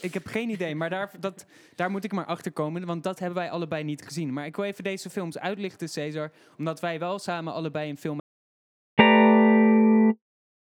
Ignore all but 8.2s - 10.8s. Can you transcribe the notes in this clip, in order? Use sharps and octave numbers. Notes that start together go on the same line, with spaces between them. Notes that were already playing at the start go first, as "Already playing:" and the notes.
A3 G4 B4 D5 A#5